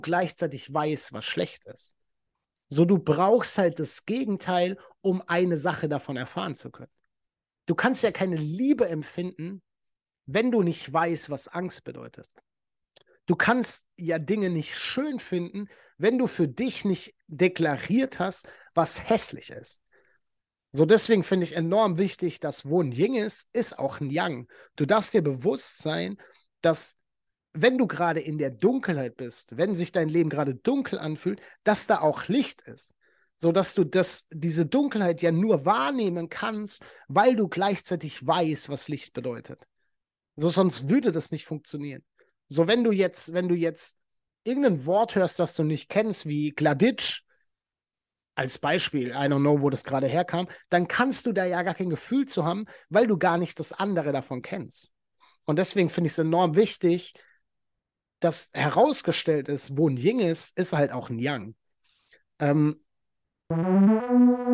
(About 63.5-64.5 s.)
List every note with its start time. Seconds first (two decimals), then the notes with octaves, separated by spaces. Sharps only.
63.50 E3
63.63 F#3
63.75 G3
63.87 A3
64.00 B3